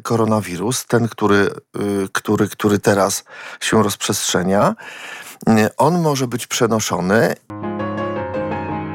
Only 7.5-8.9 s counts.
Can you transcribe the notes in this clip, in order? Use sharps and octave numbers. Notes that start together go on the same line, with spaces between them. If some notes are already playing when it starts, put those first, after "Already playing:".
Already playing: G#2
F3 G#3
G#2 C#5
F3 G#3 C#5
F#2 C5
D#3 G#3 C5
F#2 G#5
D#3 G#3